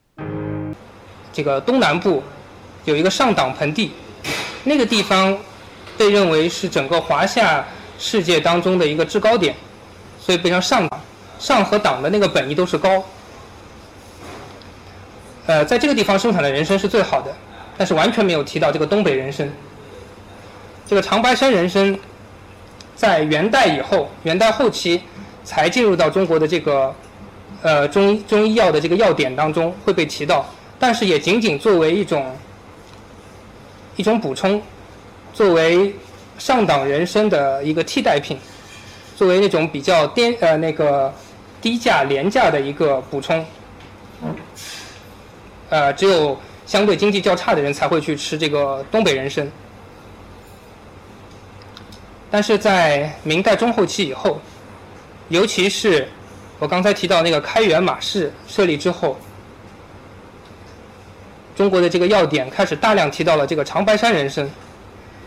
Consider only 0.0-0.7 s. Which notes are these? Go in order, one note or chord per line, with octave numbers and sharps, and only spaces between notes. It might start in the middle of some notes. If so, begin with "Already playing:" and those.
G#1 G#2 D#3 D#4